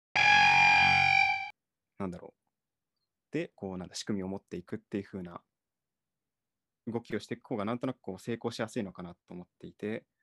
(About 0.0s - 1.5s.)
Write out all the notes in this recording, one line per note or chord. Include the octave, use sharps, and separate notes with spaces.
G5 G#5